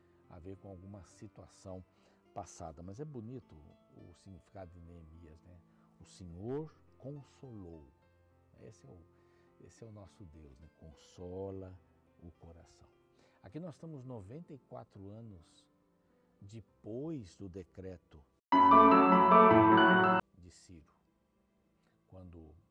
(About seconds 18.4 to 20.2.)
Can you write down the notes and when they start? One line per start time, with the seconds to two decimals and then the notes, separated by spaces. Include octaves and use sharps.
18.52 F#2 B5
18.71 A3 D6
18.91 F#3 E6
19.12 F#3 B5
19.31 A3 D6
19.50 A2 B5
19.71 F#3
19.77 F#6
19.90 F#3
20.04 E6